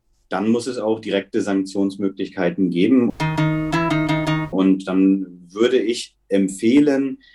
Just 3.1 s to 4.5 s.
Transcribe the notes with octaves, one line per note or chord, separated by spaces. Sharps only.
D#3 D#4
D#3 D#4
E3 E4
D#3 D#4
D#3 D#4
D#3 D#4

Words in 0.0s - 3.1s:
dann muss es auch direkte Sanktionsmöglichkeiten geben.